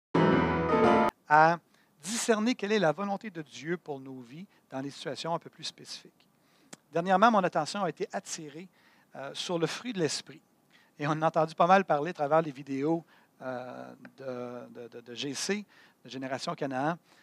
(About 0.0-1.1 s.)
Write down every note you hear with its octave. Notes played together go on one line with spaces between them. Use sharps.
G#2 E3 F#3 B5
E2 B4
A#2 A4 A#4 D#5
D2 F4 A4 D5 D#5 B5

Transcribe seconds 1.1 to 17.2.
à discerner quelle est la volonté de Dieu pour nos vies dans des situations un peu plus spécifiques. Dernièrement, mon attention a été attirée euh, sur le fruit de l'esprit. Et on a entendu pas mal parler à travers les vidéos euh, de, GC, de Génération Canaan,